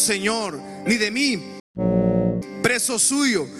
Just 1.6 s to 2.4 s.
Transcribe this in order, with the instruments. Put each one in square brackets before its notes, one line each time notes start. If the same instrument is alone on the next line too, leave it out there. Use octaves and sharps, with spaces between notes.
[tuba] A#1 [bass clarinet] F#3